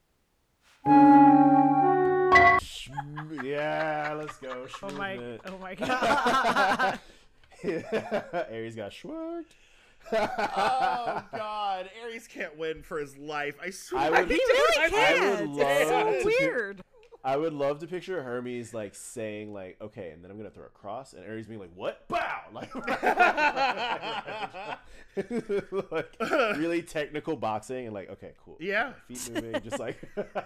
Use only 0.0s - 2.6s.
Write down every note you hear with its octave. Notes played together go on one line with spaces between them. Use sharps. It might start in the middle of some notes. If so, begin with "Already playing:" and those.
D3 C#4 G#5
G5
F#4
F5 C#6 B6